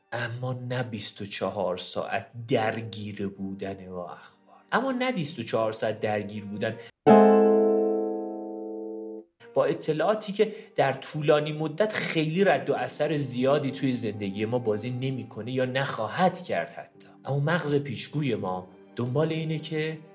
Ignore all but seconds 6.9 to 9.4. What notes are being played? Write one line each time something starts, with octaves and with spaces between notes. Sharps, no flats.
G#3 C4 E4 A4 F#5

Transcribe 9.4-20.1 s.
با اطلاعاتی که در طولانی مدت خیلی رد و اثر زیادی توی زندگی ما بازی نمی‌کنه یا نخواهد کرد حتی. اما مغز پیشگوی ما دنبال اینه که